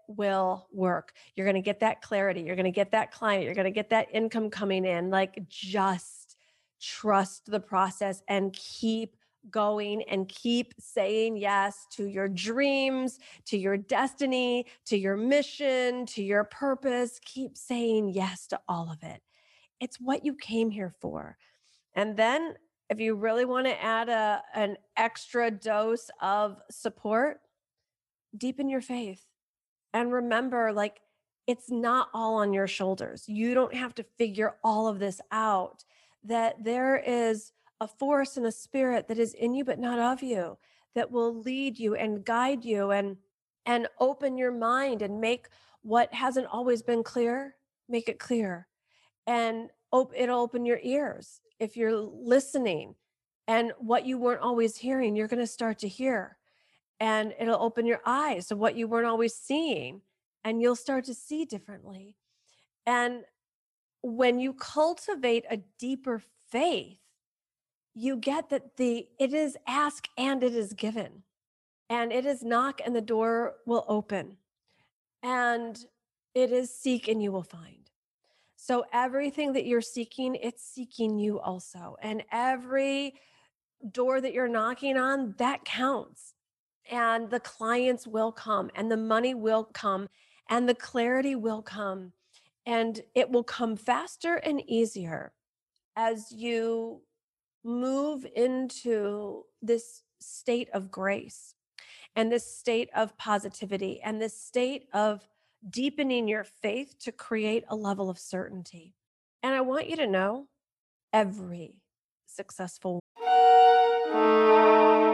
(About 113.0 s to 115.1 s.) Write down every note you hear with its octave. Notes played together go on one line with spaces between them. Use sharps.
A#4 F#5
A3 D#4